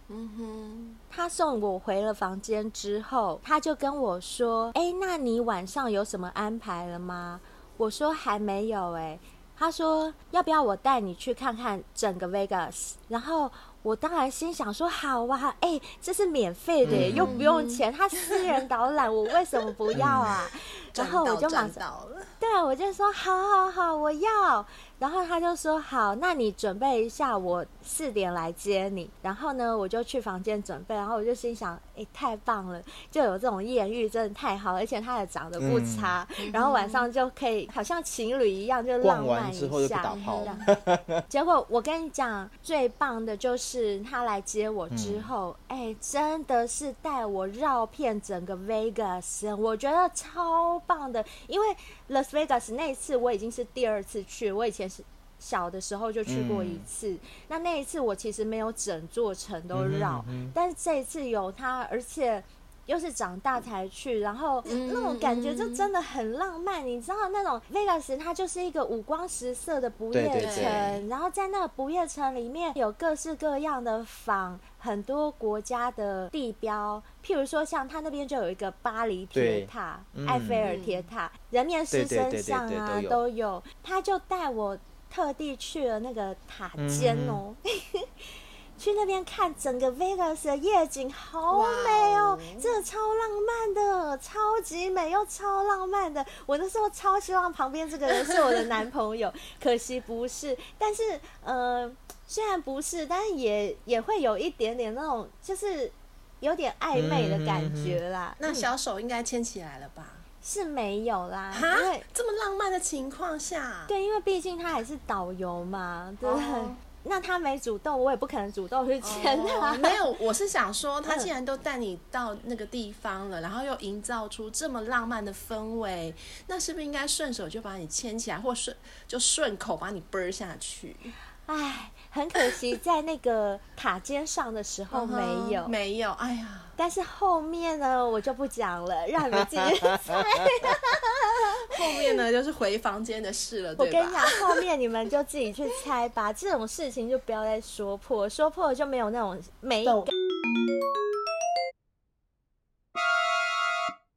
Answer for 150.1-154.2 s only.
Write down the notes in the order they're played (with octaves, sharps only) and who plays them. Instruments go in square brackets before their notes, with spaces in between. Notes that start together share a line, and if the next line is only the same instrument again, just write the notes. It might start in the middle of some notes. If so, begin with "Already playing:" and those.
[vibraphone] F#4
E4
A#3
F4
C#5
C#6
G#4
E6
E5
F5
C5
[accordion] E5 F5 C#6 D#6 F6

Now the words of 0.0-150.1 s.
嗯哼。他送我回了房间之后，他就跟我说：“哎、欸，那你晚上有什么安排了吗？”我说：“还没有。”哎。他说要不要我带你去看看整个 Vegas？然后我当然心想说好啊，哎、欸，这是免费的，嗯、又不用钱，他私人导览，我为什么不要啊？然后我就马上，对，我就说好好好，我要。然后他就说好，那你准备一下，我四点来接你。然后呢，我就去房间准备。然后我就心想，哎，太棒了，就有这种艳遇，真的太好，而且他也长得不差。嗯、然后晚上就可以好像情侣一样，就浪漫一下。逛完之后就打炮。结果我跟你讲，最棒的就是 他来接我之后，哎、嗯，真的是带我绕遍整个 Vegas，我觉得超棒的。因为 Las Vegas 那一次我已经是第二次去，我以前是。小的时候就去过一次，嗯、那那一次我其实没有整座城都绕，嗯嗯嗯、但是这一次有他，而且又是长大才去，然后那种感觉就真的很浪漫。嗯、你知道那种 Vegas 它就是一个五光十色的不夜城，对对对，然后在那个不夜城里面有各式各样的坊，很多国家的地标，譬如说像它那边就有一个巴黎铁塔、嗯、埃菲尔铁塔、嗯、人面狮身像啊都有，他就带我。特地去了那个塔尖哦，嗯、去那边看整个 Vegas 的夜景，好美哦，真的超浪漫的，超级美又超浪漫的。我那时候超希望旁边这个人是我的男朋友， 可惜不是。但是，呃，虽然不是，但是也也会有一点点那种，就是有点暧昧的感觉啦。嗯、那小手应该牵起来了吧？是没有啦，哈因为这么浪漫的情况下，对，因为毕竟他还是导游嘛，对不对？哦、那他没主动，我也不可能主动去牵他。哦、没有，我是想说，他既然都带你到那个地方了，然后又营造出这么浪漫的氛围，那是不是应该顺手就把你牵起来，或顺就顺口把你啵下去？唉，很可惜，在那个塔尖上的时候没有，没有。哎呀，但是后面呢，我就不讲了，让你们自己猜。后面呢，就是回房间的事了，对吧？我跟你讲，后面你们就自己去猜吧。这种事情就不要再说破，说破了就没有那种美感。